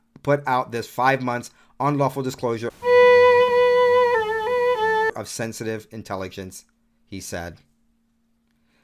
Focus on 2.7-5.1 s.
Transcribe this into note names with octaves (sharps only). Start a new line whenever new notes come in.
B4
B4
A4
B4
A4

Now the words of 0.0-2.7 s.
put out this 5 months unlawful disclosure